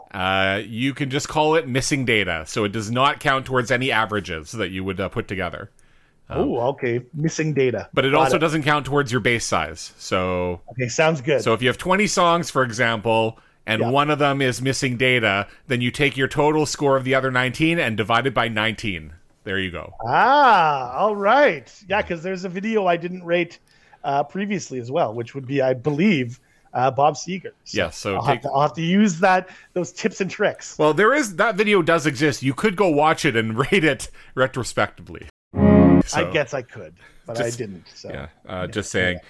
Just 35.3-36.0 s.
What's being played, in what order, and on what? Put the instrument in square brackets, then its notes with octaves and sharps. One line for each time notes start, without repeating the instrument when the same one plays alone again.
[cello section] F2 C#3 F3 G#3 C#4